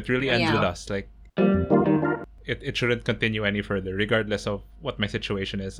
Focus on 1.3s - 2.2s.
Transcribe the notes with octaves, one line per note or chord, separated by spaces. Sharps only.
F3 G3 A#3
F2
D#3 G3 A#3 F4
D#3 G3
D4 F4 A#4